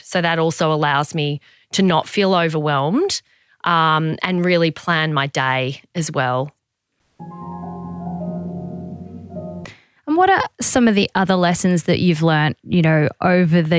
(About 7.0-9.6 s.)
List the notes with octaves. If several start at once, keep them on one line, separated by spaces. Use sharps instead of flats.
F3 G#5
C6
F2 A#5
G#5
C3 F#5
F2 G#5
F5
F3 F#5
D#5
F#2
F5
C#3
F#2
F#2
F#2
F5
F3 D#5